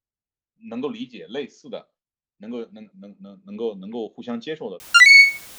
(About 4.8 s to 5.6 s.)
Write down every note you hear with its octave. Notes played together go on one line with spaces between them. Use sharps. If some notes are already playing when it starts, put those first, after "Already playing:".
F6
B6
C#7